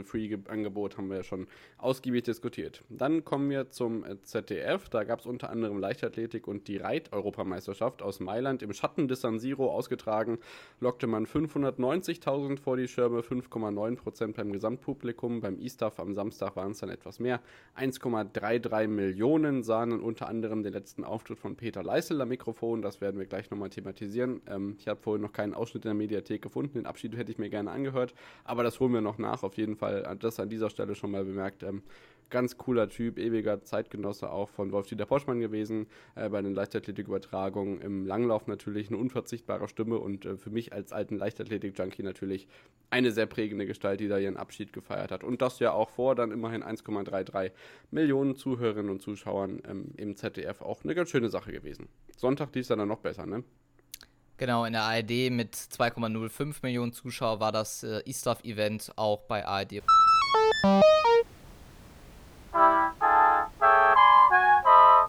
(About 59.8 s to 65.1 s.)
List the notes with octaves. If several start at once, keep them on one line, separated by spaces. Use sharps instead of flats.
E6
E6
C#6
A4
A6
G3
D#5
A#4
G3 E4
D#4 F4 G#4 A4 G5 A5
A#3 G#4 A4 C#5 E5 G5
D5 G#5 B5 C6
F#4 G#5
A4 C5 D#5 E5 B5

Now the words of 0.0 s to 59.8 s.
Free-Angebot haben wir ja schon ausgiebig diskutiert. Dann kommen wir zum ZDF. Da gab es unter anderem Leichtathletik und die Reit-Europameisterschaft aus Mailand im Schatten des San Siro ausgetragen. Lockte man 590.000 vor die Schirme, 5,9% beim Gesamtpublikum. Beim E-Staff am Samstag waren es dann etwas mehr. 1,33 Millionen sahen unter anderem den letzten Auftritt von Peter Leisel am Mikrofon. Das werden wir gleich nochmal thematisieren. Ähm, ich habe vorhin noch keinen Ausschnitt in der Mediathek gefunden. Den Abschied hätte ich mir gerne angehört, aber das holen wir noch nach. Auf jeden Fall das an dieser Stelle schon mal bemerkt. Ähm, ganz cooler Typ, ewiger Zeitgenosse auch von Wolf-Dieter Poschmann gewesen, äh, bei den Leichtathletik-Übertragungen im Langlauf natürlich eine unverzichtbare Stimme und äh, für mich als alten Leichtathletik-Junkie natürlich eine sehr prägende Gestalt, die da ihren Abschied gefeiert hat. Und das ja auch vor dann immerhin 1,33 Millionen Zuhörerinnen und Zuschauern ähm, im ZDF auch eine ganz schöne Sache gewesen. Sonntag lief es dann noch besser, ne? Genau, in der ARD mit 2,05 Millionen Zuschauer war das äh, E-Stuff-Event auch bei ARD